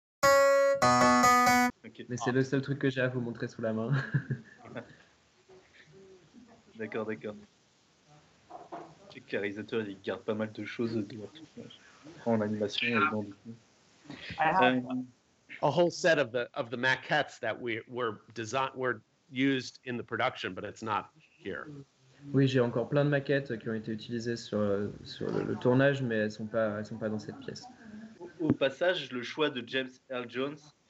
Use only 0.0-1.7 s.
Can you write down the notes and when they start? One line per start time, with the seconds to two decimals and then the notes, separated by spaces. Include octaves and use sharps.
0.23 C#4
0.82 B2
1.01 B2
1.23 B3
1.47 B3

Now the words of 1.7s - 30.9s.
Okay. Mais c'est le seul truc que j'ai à vous montrer sous la main. d'accord, d'accord. Les réalisateurs, ils gardent pas mal de choses de leur. En animation et dans du um, a whole set of the of the maquettes that we were design were used in the production, but it's not here. Oui, j'ai encore plein de maquettes qui ont été utilisées sur, sur le, le, tournage, mais elles ne sont, pas, elles sont pas dans cette pièce. Au passage, le choix de James Earl Jones